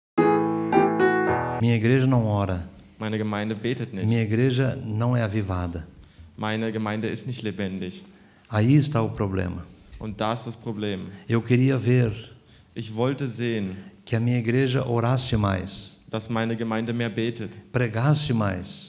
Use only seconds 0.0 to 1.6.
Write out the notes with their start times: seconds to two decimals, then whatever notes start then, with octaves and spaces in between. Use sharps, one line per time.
0.18 A2 E3 G#4
0.72 A2 G4
0.76 E3
1.00 F#4
1.27 E2 B2